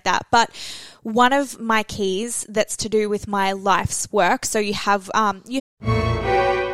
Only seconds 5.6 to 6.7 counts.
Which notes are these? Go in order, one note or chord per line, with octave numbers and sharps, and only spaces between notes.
A1 E2 A#2 A3 E5 C#6
F#4 G4 B4 C#5 G5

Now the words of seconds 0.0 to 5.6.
that. But one of my keys that's to do with my life's work so you have um, you